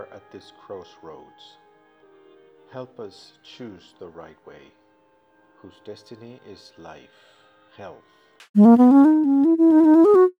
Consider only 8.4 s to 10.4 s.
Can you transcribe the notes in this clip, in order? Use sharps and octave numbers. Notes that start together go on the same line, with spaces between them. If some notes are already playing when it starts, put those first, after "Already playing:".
G#3
A#3
B3
C#4
D#4
C#4
E4
E4
D#4
E4
D#4
E4
G#4
F#4